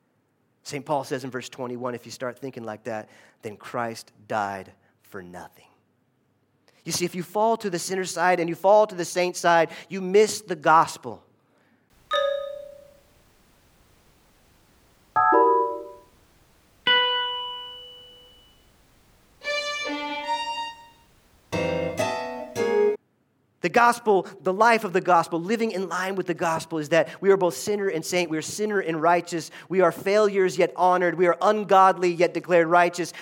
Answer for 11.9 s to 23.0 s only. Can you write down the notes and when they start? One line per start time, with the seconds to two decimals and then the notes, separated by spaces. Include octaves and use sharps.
12.11 C#5 D5 D#6
15.16 F#5 A5 D#6 E6 G#6
15.32 E4 F#4 G4 A#4 D5 B5
16.87 B4 F#7
19.45 D5
19.89 D4
20.24 A#5
21.52 F2 E3 G3 D#4 C5 A#5
21.97 B3 C#4 D#5 E5 A5
22.56 G#3 A#3 C#4 G#4 C#5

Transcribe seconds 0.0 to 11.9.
St. Paul says in verse 21 if you start thinking like that, then Christ died for nothing. You see, if you fall to the sinner side and you fall to the saint side, you miss the gospel.